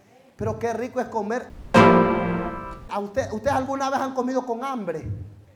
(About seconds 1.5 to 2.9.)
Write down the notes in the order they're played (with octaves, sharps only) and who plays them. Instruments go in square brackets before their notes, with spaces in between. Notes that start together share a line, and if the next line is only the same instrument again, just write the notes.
[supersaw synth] A2 F3 A#3 [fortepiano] G3 E4 C5